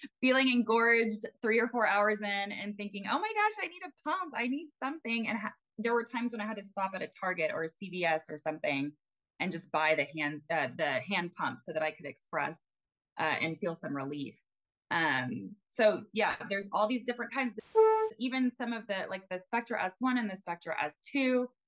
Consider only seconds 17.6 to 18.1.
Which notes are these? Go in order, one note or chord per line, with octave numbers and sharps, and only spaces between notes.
A4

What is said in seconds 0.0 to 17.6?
feeling engorged three or four hours in and thinking, oh my gosh, I need a pump. I need something. And ha- there were times when I had to stop at a Target or a CVS or something and just buy the hand uh, the hand pump so that I could express uh, and feel some relief. Um, so yeah, there's all these different kinds.